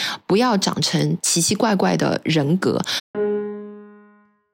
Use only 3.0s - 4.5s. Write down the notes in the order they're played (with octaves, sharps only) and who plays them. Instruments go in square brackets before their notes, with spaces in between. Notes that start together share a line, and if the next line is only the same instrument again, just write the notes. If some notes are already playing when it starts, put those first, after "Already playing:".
[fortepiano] G#3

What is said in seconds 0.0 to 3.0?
不要长成奇奇怪怪的人格，